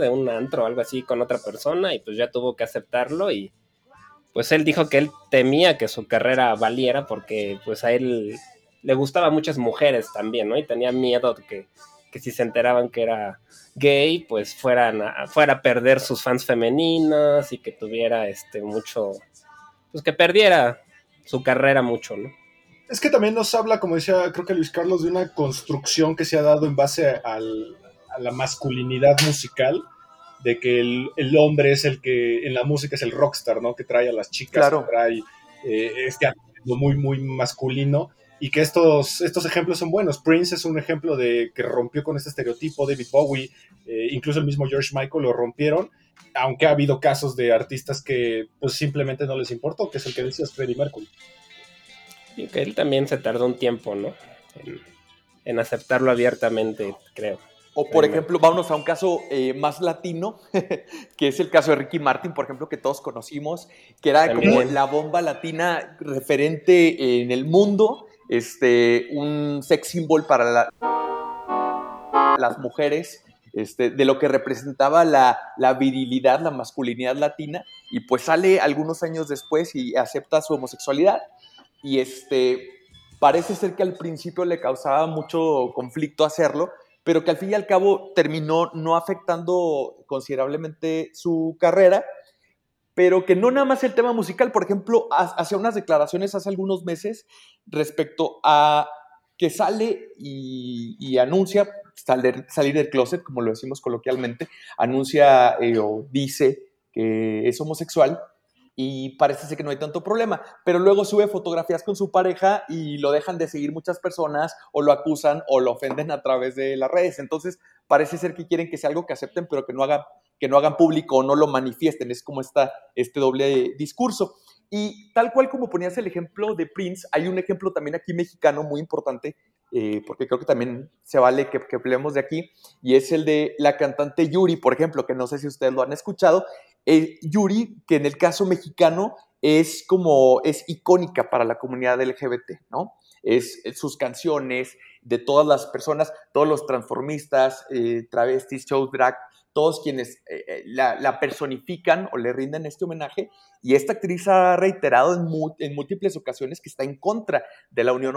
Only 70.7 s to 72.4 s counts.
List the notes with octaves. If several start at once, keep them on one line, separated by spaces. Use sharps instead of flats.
B3 D#4 G4 A#4
G#3 B3 D4 F#4
C#4 F4 G#4 A4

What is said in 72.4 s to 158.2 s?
las mujeres, este, de lo que representaba la, la, virilidad, la masculinidad latina, y pues sale algunos años después y acepta su homosexualidad. Y este, parece ser que al principio le causaba mucho conflicto hacerlo, pero que al fin y al cabo terminó no afectando considerablemente su carrera, pero que no nada más el tema musical, por ejemplo, hacía unas declaraciones hace algunos meses respecto a que sale y, anuncia salir, del closet, como lo decimos coloquialmente, anuncia eh, o dice que es homosexual, y parece ser que no hay tanto problema, pero luego sube fotografías con su pareja y lo dejan de seguir muchas personas o lo acusan o lo ofenden a través de las redes. Entonces, parece ser que quieren que sea algo que acepten, pero que no hagan, que no hagan público o no lo manifiesten. Es como está este doble discurso. Y tal cual como ponías el ejemplo de Prince, hay un ejemplo también aquí mexicano muy importante, eh, porque creo que también se vale que, que de aquí, y es el de la cantante Yuri, por ejemplo, que no sé si ustedes lo han escuchado, Yuri, que en el caso mexicano es como, es icónica para la comunidad LGBT, ¿no? Es, sus canciones, de todas las personas, todos los transformistas, eh, travestis, show drag, todos quienes eh, eh, la, personifican o le rinden este homenaje. Y esta actriz ha reiterado en, múltiples ocasiones que está en contra de la unión